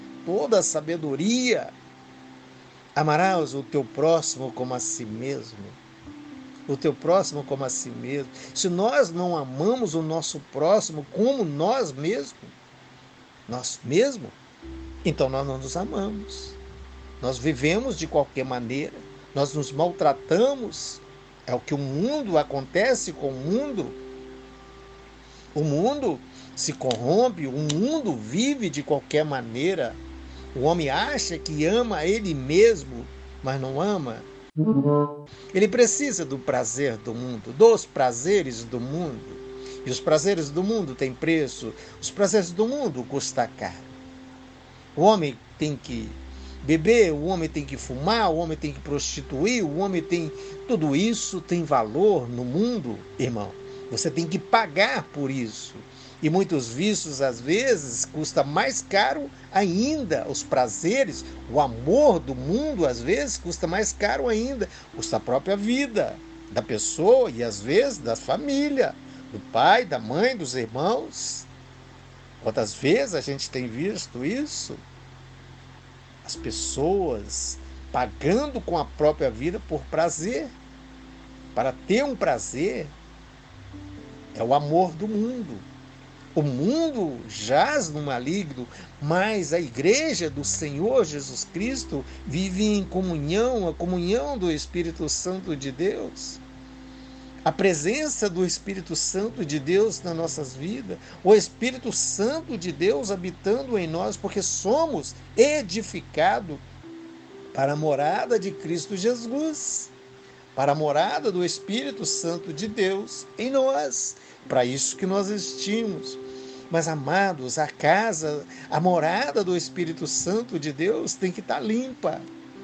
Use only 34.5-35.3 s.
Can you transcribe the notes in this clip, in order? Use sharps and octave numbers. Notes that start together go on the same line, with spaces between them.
D#3
A3
C#3
D3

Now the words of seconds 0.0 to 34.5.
toda a sabedoria Amarás o teu próximo como a si mesmo. O teu próximo como a si mesmo. Se nós não amamos o nosso próximo como nós mesmos, nós mesmos, então nós não nos amamos. Nós vivemos de qualquer maneira, nós nos maltratamos. É o que o mundo acontece com o mundo. O mundo se corrompe, o mundo vive de qualquer maneira. O homem acha que ama ele mesmo, mas não ama.